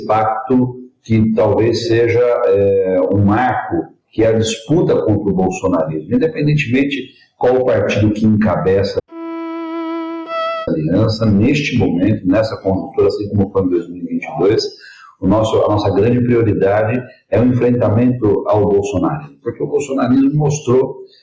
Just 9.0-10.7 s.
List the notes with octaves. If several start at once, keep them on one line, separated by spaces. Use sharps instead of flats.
E4
E5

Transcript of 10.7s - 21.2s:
a aliança, neste momento, nessa conjuntura, assim como foi em 2022, o nosso, a nossa grande prioridade é o enfrentamento ao bolsonarismo, porque o bolsonarismo mostrou